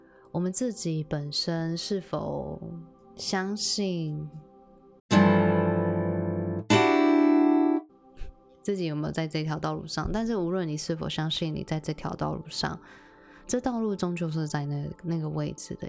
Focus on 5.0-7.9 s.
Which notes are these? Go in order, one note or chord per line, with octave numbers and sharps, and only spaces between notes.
G2 E3 F3 A3
D4 E4 F#4 G4 F#5